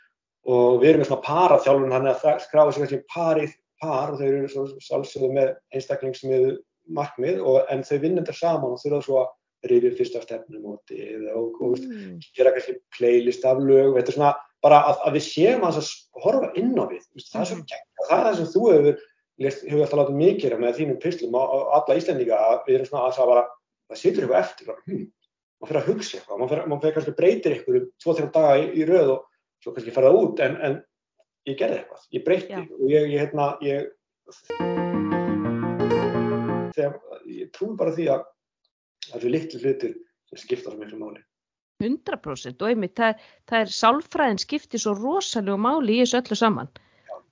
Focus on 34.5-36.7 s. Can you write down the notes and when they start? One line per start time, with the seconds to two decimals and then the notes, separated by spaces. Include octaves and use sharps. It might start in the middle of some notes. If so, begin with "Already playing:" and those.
Already playing: A#4
34.60 F3
34.77 F3
34.94 G#2
35.12 F3
35.28 G#2
35.45 A#2
35.63 F3
35.79 A#2 G#4
35.90 A#4
35.96 F3
36.02 G#4
36.14 A#2
36.31 A#2
36.48 F3